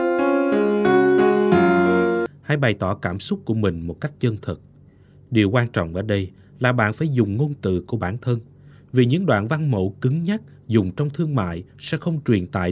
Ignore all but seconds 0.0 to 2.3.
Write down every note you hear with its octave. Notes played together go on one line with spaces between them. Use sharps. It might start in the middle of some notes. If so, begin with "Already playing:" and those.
Already playing: C4 F4
C#4
G#3
C#3 F#4
G#3 F#4
F#2 F4
A#3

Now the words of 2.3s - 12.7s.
hãy bày tỏ cảm xúc của mình một cách chân thật. Điều quan trọng ở đây là bạn phải dùng ngôn từ của bản thân. Vì những đoạn văn mẫu cứng nhắc dùng trong thương mại sẽ không truyền tải